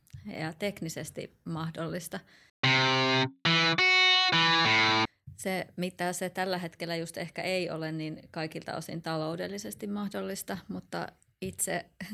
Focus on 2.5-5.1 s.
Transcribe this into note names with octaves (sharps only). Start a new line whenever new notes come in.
C3
E3
F#4
E3
A2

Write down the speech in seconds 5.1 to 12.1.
se, mitä se tällä hetkellä just ehkä ei ole, niin kaikilta osin taloudellisesti mahdollista, mutta itse